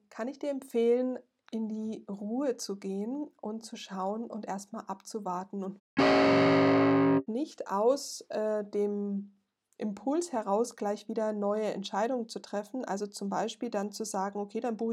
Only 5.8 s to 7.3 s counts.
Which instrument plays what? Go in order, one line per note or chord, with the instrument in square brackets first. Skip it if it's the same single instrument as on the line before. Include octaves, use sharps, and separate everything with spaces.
[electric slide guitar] C#4 G4 C#5 D#5